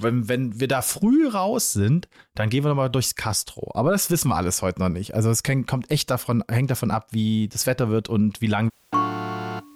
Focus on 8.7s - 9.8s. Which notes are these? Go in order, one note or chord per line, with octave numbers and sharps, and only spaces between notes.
A2 F#3 D4 F4 C#6